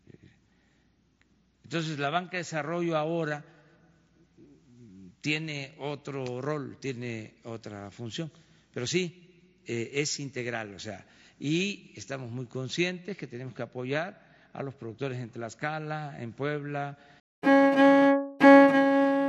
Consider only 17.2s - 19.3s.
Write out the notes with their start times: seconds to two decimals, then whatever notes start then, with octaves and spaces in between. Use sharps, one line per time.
17.44 C#4
17.75 C#4
18.40 C#4
18.72 C#4